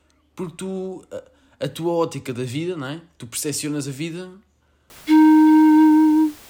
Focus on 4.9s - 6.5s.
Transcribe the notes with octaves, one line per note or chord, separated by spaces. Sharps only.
D#4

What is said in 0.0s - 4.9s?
porque tu, a, a tua ótica da vida, não é? Tu percepcionas a vida